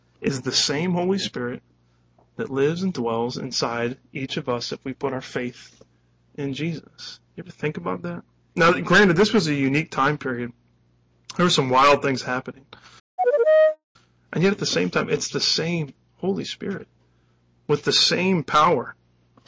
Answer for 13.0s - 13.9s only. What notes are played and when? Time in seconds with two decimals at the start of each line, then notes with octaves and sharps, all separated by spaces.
13.19 F#5
13.25 B4
13.32 D5
13.38 A#4
13.45 D#5